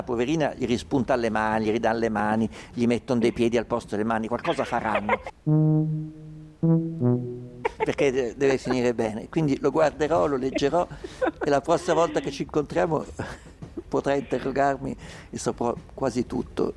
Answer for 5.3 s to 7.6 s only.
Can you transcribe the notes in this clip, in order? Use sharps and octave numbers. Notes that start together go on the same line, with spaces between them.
D#3
E3
B2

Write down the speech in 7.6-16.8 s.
perché de- deve finire bene. Quindi lo guarderò, lo leggerò e la prossima volta che ci incontriamo potrai interrogarmi e saprò quasi tutto